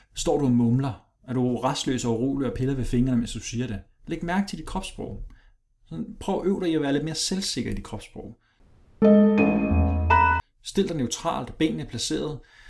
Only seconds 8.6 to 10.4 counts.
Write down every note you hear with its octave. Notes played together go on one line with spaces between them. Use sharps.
G#3 A4 D#5
A1 D#7
E2
A#5 B5 F#6 E7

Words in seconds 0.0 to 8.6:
Står du og mumler? Er du restløs og urolig og piller ved fingrene, mens du siger det? Læg mærke til dit kropssprog. Så prøv at øve dig i at være lidt mere selvsikker i dit kropssprog.